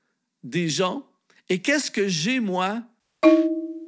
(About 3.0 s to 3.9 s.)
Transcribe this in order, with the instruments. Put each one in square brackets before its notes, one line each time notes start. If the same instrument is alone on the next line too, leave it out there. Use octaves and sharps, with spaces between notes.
[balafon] D#4 E4 D#5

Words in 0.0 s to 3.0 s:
des gens et qu'est-ce que j'ai, moi,